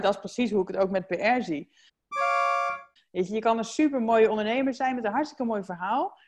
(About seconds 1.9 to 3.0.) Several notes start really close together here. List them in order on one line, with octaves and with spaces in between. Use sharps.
D6 C#5 F5